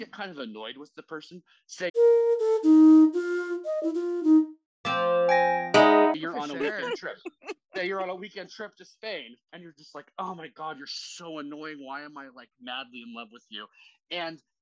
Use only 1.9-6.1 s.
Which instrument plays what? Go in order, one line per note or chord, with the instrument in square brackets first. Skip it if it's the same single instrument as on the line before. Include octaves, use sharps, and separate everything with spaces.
[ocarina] A#4
A4
D#4
F4
D#5
E4
F4
D#4
[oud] F3 C4 [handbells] D6
[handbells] G5 A#6 [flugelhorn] G#5
[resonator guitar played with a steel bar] G#3 [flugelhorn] D#4 [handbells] E5 F#5 B5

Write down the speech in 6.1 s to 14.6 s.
you're for on a weekend trip. Say you're on a weekend trip to Spain, and you're just like, oh my god, you're so annoying. Why am I like madly in love with you? And